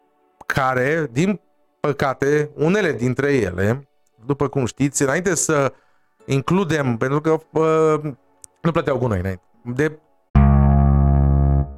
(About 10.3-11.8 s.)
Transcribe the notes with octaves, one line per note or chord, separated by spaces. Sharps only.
C#2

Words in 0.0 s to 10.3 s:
care, din păcate, unele dintre ele, după cum știți, înainte să includem, pentru că uh, nu plăteau gunoi înainte, de,